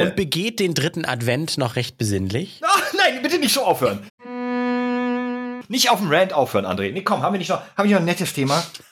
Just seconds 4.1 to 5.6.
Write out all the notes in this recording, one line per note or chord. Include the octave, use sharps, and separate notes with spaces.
B3